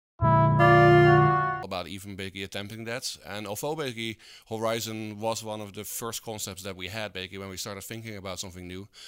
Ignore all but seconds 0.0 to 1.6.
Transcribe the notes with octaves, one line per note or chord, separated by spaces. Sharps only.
A#2 D3 G#3 E4
F4 D5
F#4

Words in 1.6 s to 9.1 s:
about even basically attempting that. And although basically Horizon was one of the first concepts that we had basically when we started thinking about something new,